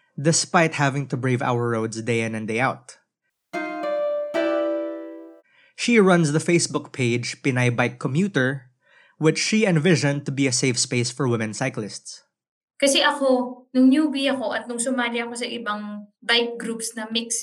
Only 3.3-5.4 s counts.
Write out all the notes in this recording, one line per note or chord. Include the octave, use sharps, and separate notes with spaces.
D#4 F4 F5
D5
E4 G4 B4 D5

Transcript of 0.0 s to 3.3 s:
despite having to brave our roads day in and day out.